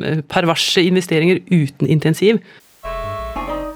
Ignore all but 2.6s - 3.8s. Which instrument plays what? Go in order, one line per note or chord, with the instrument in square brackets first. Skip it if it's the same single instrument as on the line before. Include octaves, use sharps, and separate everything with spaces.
[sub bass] F1 [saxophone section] G#3 A3 E5 [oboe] C#6
[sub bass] G2
A#1
[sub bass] F#1 [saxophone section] F3 C4 [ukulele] D4 E4 G#5 [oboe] C#6
[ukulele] D#4 D5 [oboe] D#5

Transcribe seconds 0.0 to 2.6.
perverse investeringer uten intensiv.